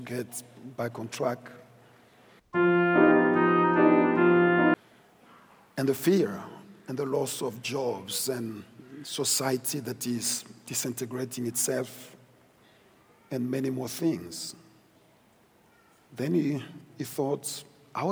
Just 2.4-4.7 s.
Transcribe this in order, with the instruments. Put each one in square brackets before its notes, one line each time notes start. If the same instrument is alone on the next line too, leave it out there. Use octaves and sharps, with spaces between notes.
[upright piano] F3 [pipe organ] F4
[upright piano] B3 D#4 G4
[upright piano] F3 [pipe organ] D#4
[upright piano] B3 D#4 G4 [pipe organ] D4
[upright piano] F3 [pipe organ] F4
[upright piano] B3 D#4